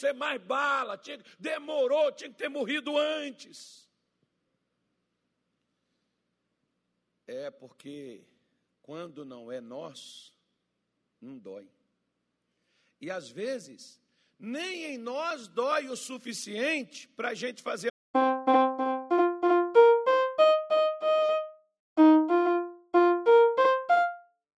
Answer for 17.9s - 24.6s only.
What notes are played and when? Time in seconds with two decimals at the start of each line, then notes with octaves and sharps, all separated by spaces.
18.15 C4
18.47 C4
18.79 C4
19.11 F4
19.43 F4
19.75 A#4
20.07 C5
20.39 D#5
20.71 D#5
21.03 D#5
21.98 D#4
22.30 F4
22.94 F4
23.26 A#4
23.58 C5
23.90 F5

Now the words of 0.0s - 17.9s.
ser mais bala, tinha, demorou, tinha que ter morrido antes. É porque quando não é nosso, não dói. E às vezes, nem em nós dói o suficiente para a gente fazer